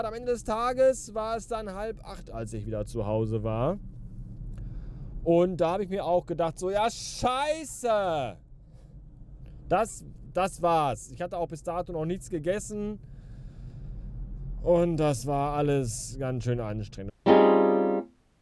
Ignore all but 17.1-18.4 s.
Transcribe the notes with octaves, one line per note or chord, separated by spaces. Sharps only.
G3 C4 C#4 D#4 F4 G#4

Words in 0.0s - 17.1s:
Am Ende des Tages war es dann halb acht, als ich wieder zu Hause war. Und da habe ich mir auch gedacht, so ja scheiße. Das, das war's. Ich hatte auch bis dato noch nichts gegessen. Und das war alles ganz schön anstrengend.